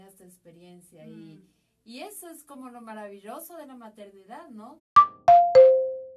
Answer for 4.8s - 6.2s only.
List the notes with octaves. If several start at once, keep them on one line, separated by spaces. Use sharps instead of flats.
D6
F5
C5